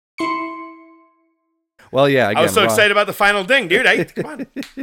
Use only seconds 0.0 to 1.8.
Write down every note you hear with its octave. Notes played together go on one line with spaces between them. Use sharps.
E4 C6 C#7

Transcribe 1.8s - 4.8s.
Well, yeah. Again, I was so Raw- excited about the final ding, dude. I, come on,